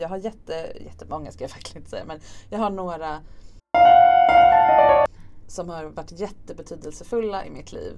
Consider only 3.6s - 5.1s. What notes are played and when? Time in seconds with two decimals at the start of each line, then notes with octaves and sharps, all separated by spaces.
3.74 F5
3.85 F#5
4.29 F5
4.37 F#5
4.52 A5
4.69 D#5
4.78 D5
4.89 C#5